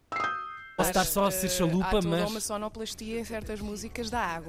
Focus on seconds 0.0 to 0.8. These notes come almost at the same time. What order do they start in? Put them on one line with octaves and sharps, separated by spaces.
E6 C7 D#6 G6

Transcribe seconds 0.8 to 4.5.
Posso estar só a ser chalupa, há toda mas. uma sonoplastia em certas músicas da água.